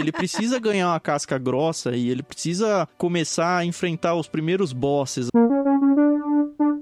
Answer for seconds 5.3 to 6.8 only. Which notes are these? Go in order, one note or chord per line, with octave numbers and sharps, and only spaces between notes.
A#3
C#4
C#4
C#4
D4
D4